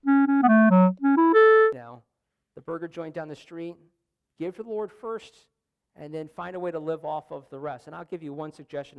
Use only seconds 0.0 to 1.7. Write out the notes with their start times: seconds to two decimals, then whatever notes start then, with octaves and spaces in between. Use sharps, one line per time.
0.06 C#4
0.27 C#4
0.43 B3
0.48 A3
0.70 F#3
1.01 C#4
1.17 E4
1.34 A4